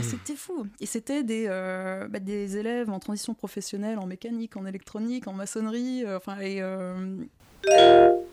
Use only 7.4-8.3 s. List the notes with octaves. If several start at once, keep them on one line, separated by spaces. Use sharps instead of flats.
F4 G4 A#4 D#5 F5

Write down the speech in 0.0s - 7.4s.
c'était fou et c'était des euh, bah, des élèves en transition professionnelle en mécanique en électronique en maçonnerie euh, enfin et, euh,